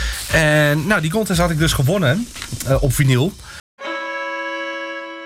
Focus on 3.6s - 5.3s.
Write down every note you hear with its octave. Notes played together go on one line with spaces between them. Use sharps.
E4 C#5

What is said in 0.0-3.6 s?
En nou, die contest had ik dus gewonnen eh, op vinyl.